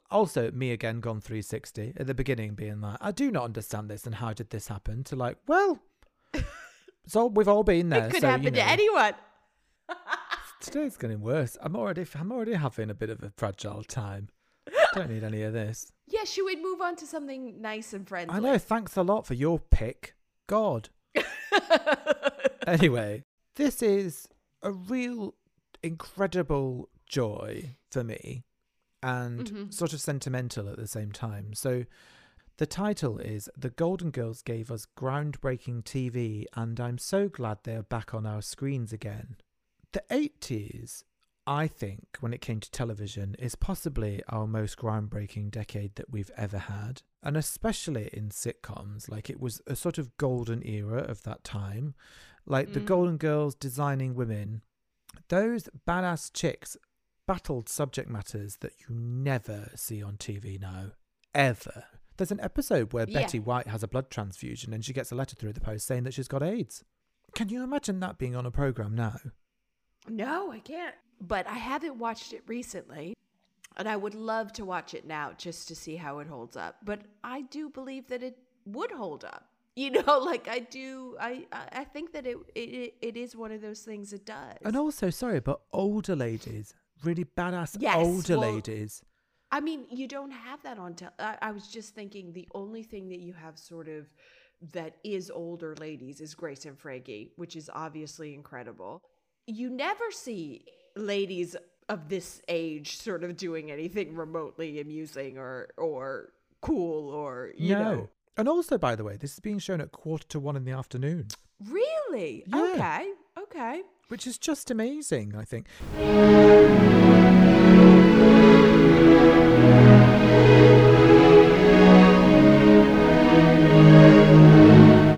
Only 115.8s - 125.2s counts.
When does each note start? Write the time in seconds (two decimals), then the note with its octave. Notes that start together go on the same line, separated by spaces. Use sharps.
115.88 C#3 G#3 D#4 G#4
116.57 A2 F#3 B3 E4
117.27 C#3 F#3 A3 E4 B4
117.96 E3 A3 C#4 G#4 B4
118.66 E2 C#3 E3 B3 E4
119.35 E2 B2 G#3 B3 D#4
120.04 B2 A3 D#4 G#4 B4
120.73 C#3 E3 B3 E4 G#4
121.42 F#3 B3 D#4 G#4 C#5
122.12 C#3 G#3 D#4
122.82 E3 B3 D#4
123.51 D#3 G#3 D#4 G#4 C#5
124.20 G#2 D#3 A3 D#4 F#4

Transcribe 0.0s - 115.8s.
Also, me again gone 360 at the beginning, being like, I do not understand this and how did this happen? To like, well, so we've all been there. it could so, happen you know, to anyone. Today's getting worse. I'm already, I'm already having a bit of a fragile time. Don't need any of this. Yeah, should we move on to something nice and friendly? I know. Thanks a lot for your pick. God. anyway, this is a real incredible joy for me and mm-hmm. sort of sentimental at the same time. So the title is The Golden Girls Gave Us Groundbreaking TV, and I'm so glad they are back on our screens again. The 80s, I think, when it came to television, is possibly our most groundbreaking decade that we've ever had. And especially in sitcoms, like it was a sort of golden era of that time. Like the mm. Golden Girls designing women, those badass chicks battled subject matters that you never see on TV now. Ever. There's an episode where Yeah. Betty White has a blood transfusion and she gets a letter through the post saying that she's got AIDS. Can you imagine that being on a program now? No, I can't. But I haven't watched it recently. And I would love to watch it now just to see how it holds up. But I do believe that it would hold up. You know, like I do I I think that it it, it is one of those things it does. And also, sorry, but older ladies, really badass Yes, older well- ladies. I mean, you don't have that on. Te- I, I was just thinking the only thing that you have sort of that is older ladies is Grace and Frankie, which is obviously incredible. You never see ladies of this age sort of doing anything remotely amusing or or cool or you no. know. And also, by the way, this is being shown at quarter to one in the afternoon, Really? Yeah. Okay. Okay. which is just amazing, I think.